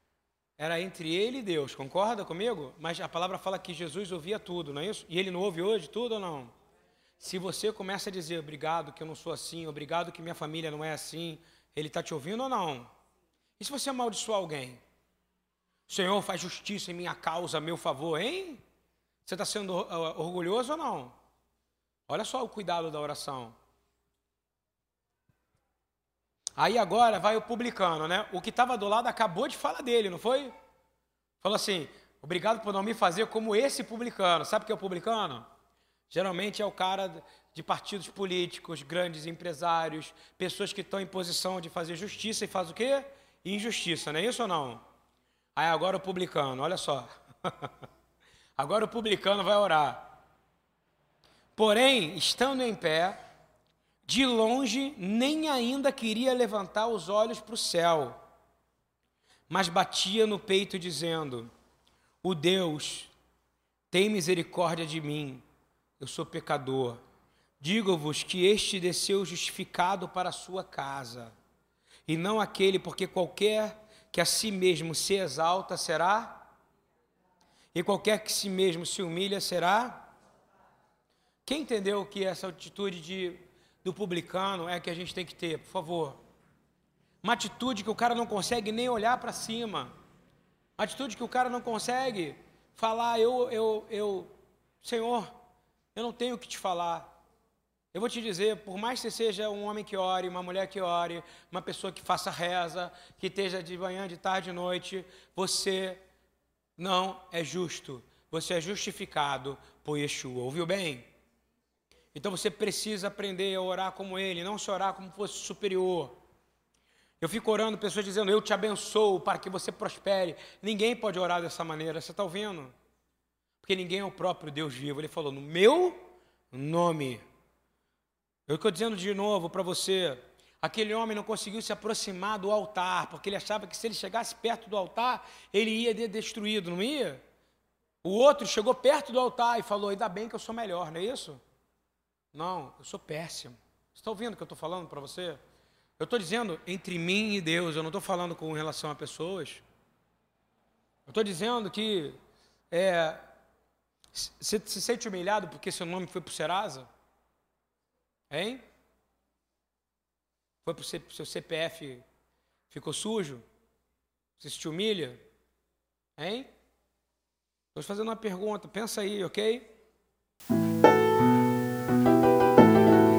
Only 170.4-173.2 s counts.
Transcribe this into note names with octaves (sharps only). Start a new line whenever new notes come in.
A2 E3
F#4 A4
B2
B2 F#4
E4 G4
G4 B4
G4 B4
A2 E3 F#4 A4
E4 G4
E4
F#4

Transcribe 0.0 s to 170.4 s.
Era entre ele e Deus, concorda comigo? Mas a palavra fala que Jesus ouvia tudo, não é isso? E ele não ouve hoje tudo ou não? Se você começa a dizer obrigado que eu não sou assim, obrigado que minha família não é assim, ele está te ouvindo ou não? E se você amaldiçoar alguém? Senhor, faz justiça em minha causa, a meu favor, hein? Você está sendo orgulhoso ou não? Olha só o cuidado da oração. Aí agora vai o publicano, né? O que estava do lado acabou de falar dele, não foi? Falou assim: obrigado por não me fazer como esse publicano. Sabe o que é o publicano? Geralmente é o cara de partidos políticos, grandes empresários, pessoas que estão em posição de fazer justiça e faz o quê? Injustiça, não é isso ou não? Aí agora o publicano, olha só. agora o publicano vai orar. Porém, estando em pé, de longe, nem ainda queria levantar os olhos para o céu, mas batia no peito, dizendo: O Deus, tem misericórdia de mim, eu sou pecador. Digo-vos que este desceu justificado para a sua casa, e não aquele, porque qualquer que a si mesmo se exalta será, e qualquer que si mesmo se humilha será. Quem entendeu que essa atitude de do publicano é que a gente tem que ter, por favor. Uma atitude que o cara não consegue nem olhar para cima. Uma atitude que o cara não consegue falar, eu, eu, eu, Senhor, eu não tenho o que te falar. Eu vou te dizer, por mais que você seja um homem que ore, uma mulher que ore, uma pessoa que faça reza, que esteja de manhã, de tarde, de noite, você não é justo. Você é justificado por Yeshua. Ouviu bem? Então você precisa aprender a orar como ele, não se orar como fosse superior. Eu fico orando, pessoas dizendo, eu te abençoo para que você prospere. Ninguém pode orar dessa maneira, você está ouvindo? Porque ninguém é o próprio Deus vivo. Ele falou, no meu nome. Eu estou dizendo de novo para você, aquele homem não conseguiu se aproximar do altar, porque ele achava que se ele chegasse perto do altar, ele ia ser destruído, não ia? O outro chegou perto do altar e falou, ainda bem que eu sou melhor, não é isso? Não, eu sou péssimo. Você está ouvindo o que eu estou falando para você? Eu estou dizendo entre mim e Deus, eu não estou falando com relação a pessoas. Eu estou dizendo que É, você se sente humilhado porque seu nome foi para o Serasa? Hein? Foi para o seu CPF, ficou sujo? Você se humilha? Hein? Estou fazendo uma pergunta, pensa aí, ok?